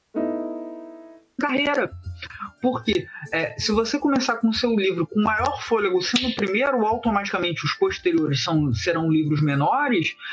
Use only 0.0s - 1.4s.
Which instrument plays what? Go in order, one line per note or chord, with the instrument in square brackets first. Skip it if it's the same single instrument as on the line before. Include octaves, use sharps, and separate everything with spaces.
[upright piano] A3 B3 D#4 E4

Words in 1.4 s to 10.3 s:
carreira. Porque é, se você começar com o seu livro com maior fôlego sendo o primeiro, automaticamente os posteriores são, serão livros menores,